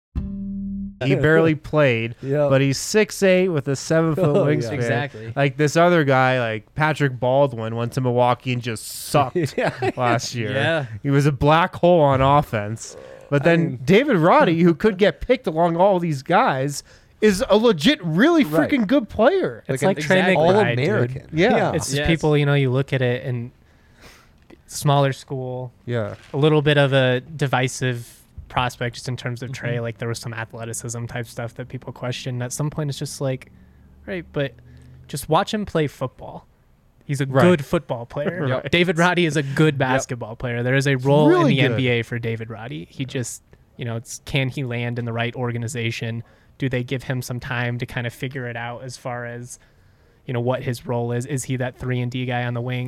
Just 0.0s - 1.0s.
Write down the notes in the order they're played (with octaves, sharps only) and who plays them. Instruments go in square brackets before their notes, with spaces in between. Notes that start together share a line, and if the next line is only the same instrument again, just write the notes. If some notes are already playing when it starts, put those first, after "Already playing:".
[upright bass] D1 G3